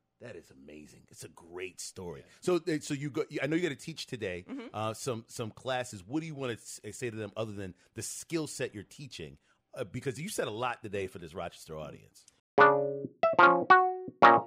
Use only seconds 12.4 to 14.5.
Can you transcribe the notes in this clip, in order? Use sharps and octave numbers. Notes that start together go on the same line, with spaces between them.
C#3 D4
E5
F3 C#4
F#4
A#2 C#4 D#5 A#5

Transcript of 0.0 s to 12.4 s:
That is amazing. It's a great story. So, uh, so you go. I know you got to teach today Mm-hmm. uh, some some classes. What do you want to say to them other than the skill set you're teaching? Uh, because you said a lot today for this Rochester audience.